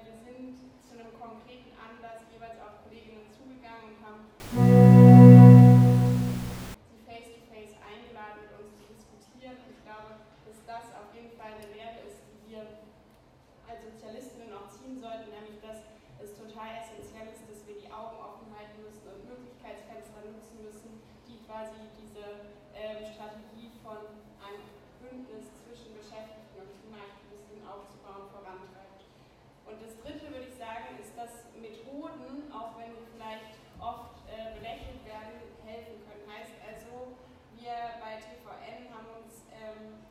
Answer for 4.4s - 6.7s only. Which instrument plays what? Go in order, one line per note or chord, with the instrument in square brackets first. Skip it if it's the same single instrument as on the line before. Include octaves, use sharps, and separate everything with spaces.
[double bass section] B2 F#3 B3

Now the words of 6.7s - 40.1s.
sie face-to-face -face eingeladen, mit uns zu diskutieren. Und ich glaube, dass das auf jeden Fall eine Lehre ist, die wir als Sozialistinnen auch ziehen sollten, nämlich dass es total essentiell ist, dass wir die Augen offen halten müssen und Möglichkeitsfenster nutzen müssen, die quasi diese ähm, Strategie von einem Bündnis zwischen Beschäftigten und Klimaaktivisten aufzubauen vorantreibt. Und das Dritte würde ich sagen, ist, dass Methoden, auch wenn sie vielleicht oft äh, belächelt werden, helfen können. Heißt also, wir bei TVN haben uns ähm,